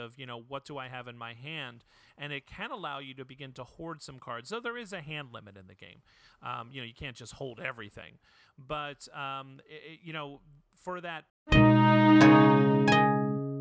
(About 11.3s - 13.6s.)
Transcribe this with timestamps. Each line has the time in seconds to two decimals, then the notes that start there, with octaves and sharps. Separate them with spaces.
11.52 B2 G#3 D#4 D#5
12.21 C#3 G#4 C#5
12.88 D#5 G#5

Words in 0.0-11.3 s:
of, you know, what do I have in my hand? And it can allow you to begin to hoard some cards. So there is a hand limit in the game. Um, you know, you can't just hold everything. But, um, it, you know, for that